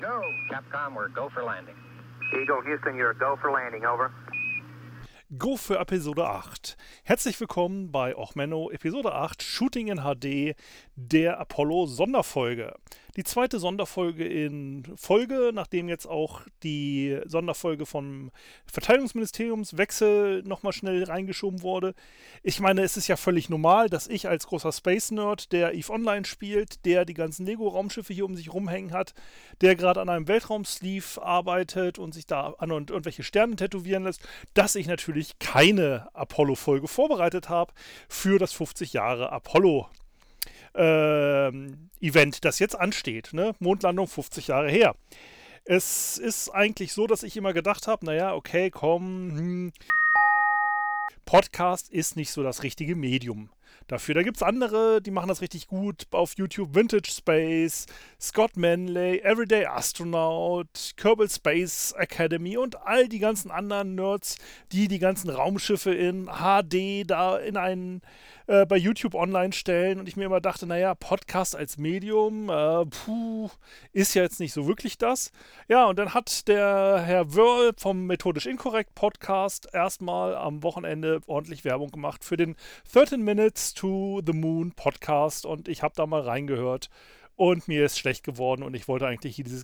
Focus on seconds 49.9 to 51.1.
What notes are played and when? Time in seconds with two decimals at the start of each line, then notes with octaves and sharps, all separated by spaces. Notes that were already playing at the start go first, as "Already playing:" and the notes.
Already playing: D#6 A#6
50.15 G#5